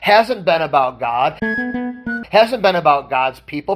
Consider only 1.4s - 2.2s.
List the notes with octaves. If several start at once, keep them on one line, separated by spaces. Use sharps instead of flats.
A3 G#6
B3
B3
A#3 F#6